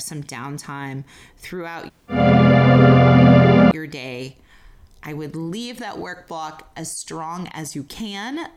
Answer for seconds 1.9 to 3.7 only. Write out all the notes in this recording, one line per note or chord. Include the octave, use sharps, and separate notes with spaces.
F2 C3 G#3 B3 D5 F5